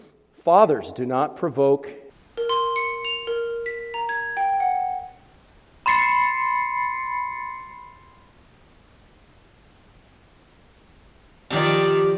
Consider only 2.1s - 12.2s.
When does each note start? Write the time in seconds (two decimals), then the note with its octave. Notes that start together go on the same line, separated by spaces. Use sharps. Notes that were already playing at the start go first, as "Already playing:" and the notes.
2.37 A#4
2.49 C6
2.76 C#7
3.05 F7
3.27 A#4
3.66 B6
3.94 A#5
4.09 G#6
4.37 G5
4.60 F#5
5.86 B5 C6 A6 C7 C#7
11.51 D#3 F3 G4 D5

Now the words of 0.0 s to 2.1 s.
Fathers, do not provoke